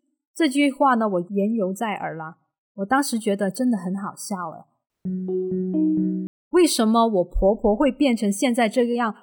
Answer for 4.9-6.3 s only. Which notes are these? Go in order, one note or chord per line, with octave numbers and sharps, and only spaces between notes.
F#3
F#4
F#3
D#4
F#3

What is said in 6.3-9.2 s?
为什么我婆婆会变成现在这个样？